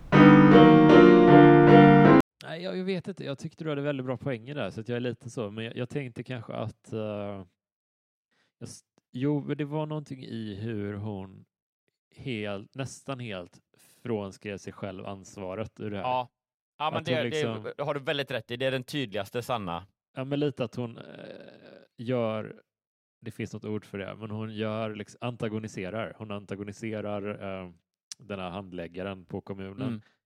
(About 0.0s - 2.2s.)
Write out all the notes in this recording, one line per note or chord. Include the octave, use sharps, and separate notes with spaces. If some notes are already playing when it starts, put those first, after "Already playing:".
D3 G3 B3 D#4
D#3 F#3 A#3
F#3 A#3 D4 F4
D3 F3 A#3
D3 G3 A#3
G#3 C4 E4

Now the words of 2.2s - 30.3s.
Nej, jag, jag vet inte. Jag tyckte du hade väldigt bra poänger där, så jag är lite så. Men jag, jag tänkte kanske att... eh, jag, jo, det var någonting i hur hon helt, nästan helt frånskrev sig själv ansvaret ur det här. Ja, ja men det, liksom- det har du väldigt rätt i. Det är den tydligaste sanna. Ja, men lite att hon eh, gör, det finns något ord för det, men hon gör liksom, antagoniserar. Hon antagoniserar eh, den här handläggaren på kommunen Mm.